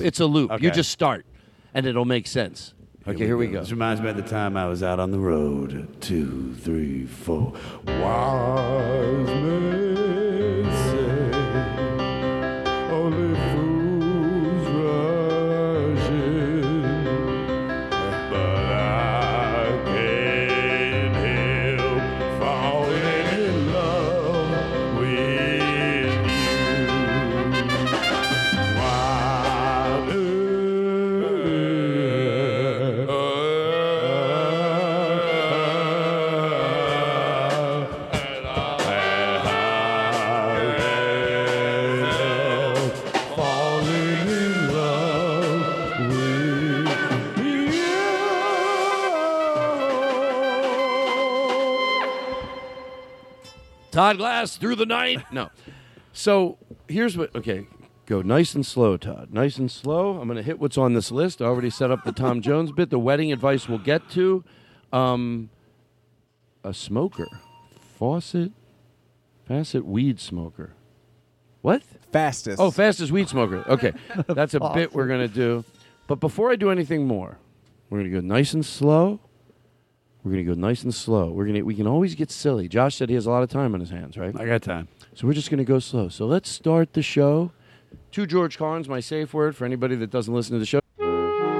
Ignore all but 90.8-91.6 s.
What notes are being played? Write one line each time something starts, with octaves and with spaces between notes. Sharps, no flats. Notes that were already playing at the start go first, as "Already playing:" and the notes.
F2 G#4
D#3 F#3